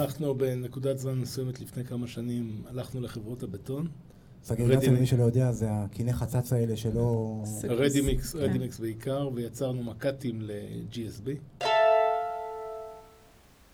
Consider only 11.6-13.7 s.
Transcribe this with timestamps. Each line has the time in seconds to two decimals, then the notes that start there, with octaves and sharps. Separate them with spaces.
11.61 A4 E5 F5